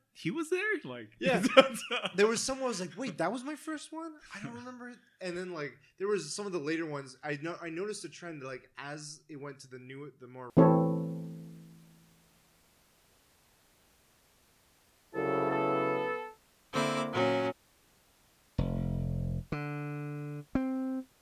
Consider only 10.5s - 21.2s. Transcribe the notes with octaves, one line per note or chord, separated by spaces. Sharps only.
E3 A3 C4 E4 A4 C#5
C2 C#3 F#3 E4 A4
B3 A4
D3 A#3 C4 E4 D6
A#2 F#3 C#4
F1
D3
C4